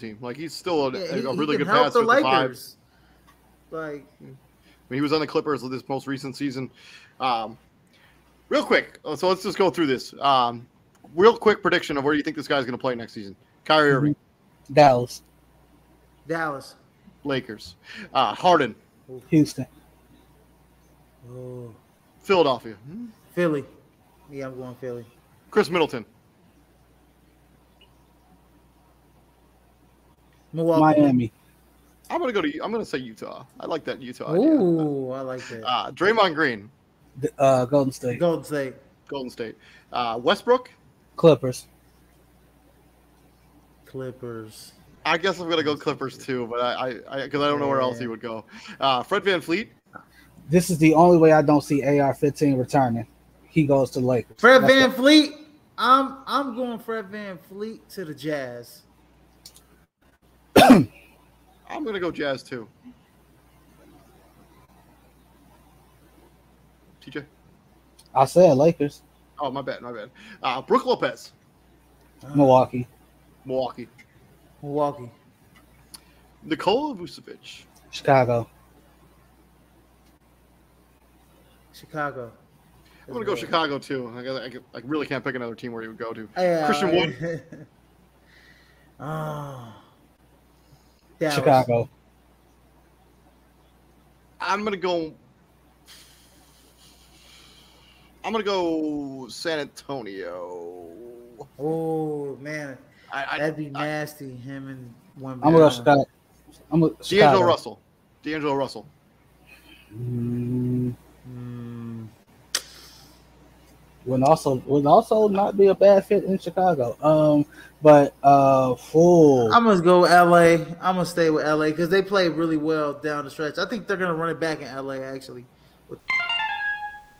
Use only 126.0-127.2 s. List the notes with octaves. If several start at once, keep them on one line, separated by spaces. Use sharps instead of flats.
C6
F5
A#5
A5
G#5